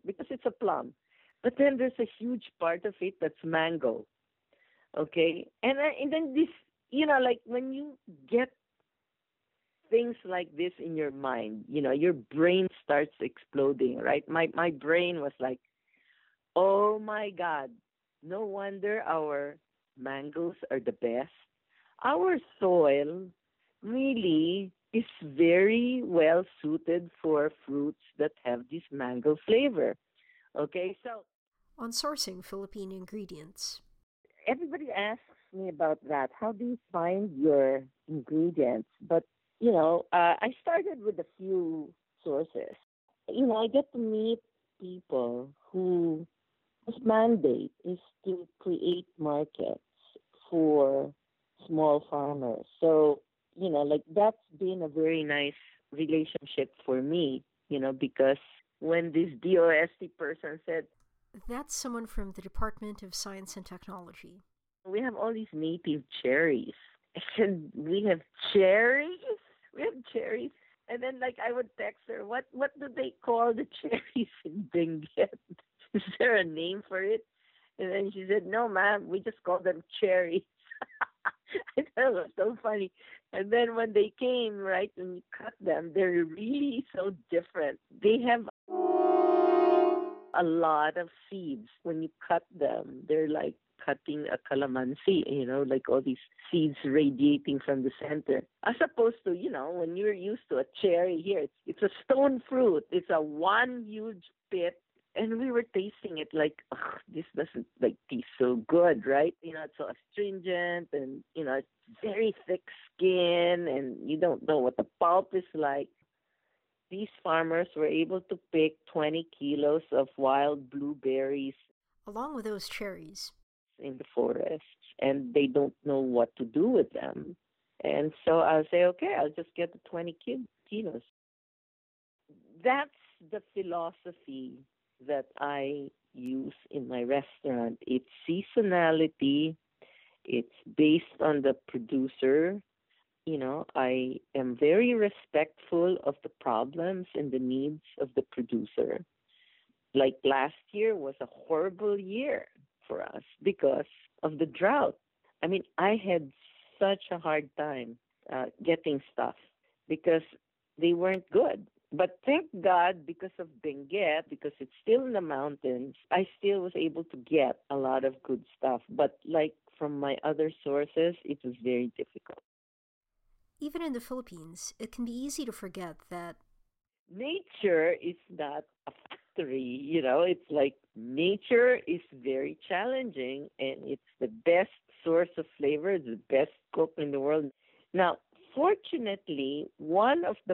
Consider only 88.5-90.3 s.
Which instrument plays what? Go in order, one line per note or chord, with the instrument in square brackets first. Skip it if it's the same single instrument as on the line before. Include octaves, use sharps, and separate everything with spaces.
[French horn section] G#3 D#4 F4 F#4